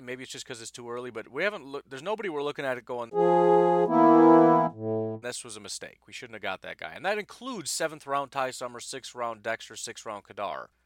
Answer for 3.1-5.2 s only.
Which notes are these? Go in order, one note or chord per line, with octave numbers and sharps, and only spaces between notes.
F3 G#4
E3 A#3 B3 E4
A2